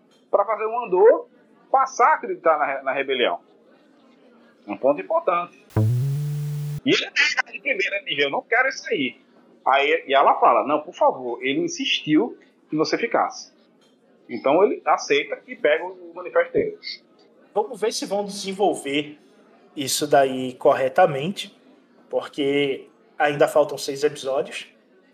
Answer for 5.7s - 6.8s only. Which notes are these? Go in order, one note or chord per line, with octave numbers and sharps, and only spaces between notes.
A2
B2
C#3
D3